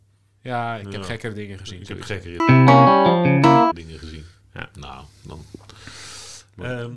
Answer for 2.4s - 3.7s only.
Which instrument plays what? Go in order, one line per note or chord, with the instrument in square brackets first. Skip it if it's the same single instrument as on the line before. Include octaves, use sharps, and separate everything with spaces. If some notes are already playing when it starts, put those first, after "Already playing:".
Already playing: [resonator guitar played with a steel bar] E4
[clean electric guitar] C3
[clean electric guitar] A#3 [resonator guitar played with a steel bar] C#4
[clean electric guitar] G3
F3
C#3
[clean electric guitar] A#3 [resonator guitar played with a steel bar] E4